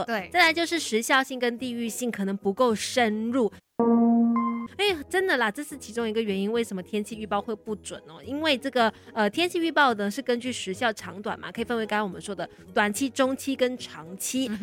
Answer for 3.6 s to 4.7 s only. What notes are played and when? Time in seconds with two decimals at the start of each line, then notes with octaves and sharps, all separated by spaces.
3.80 A#3
4.36 C6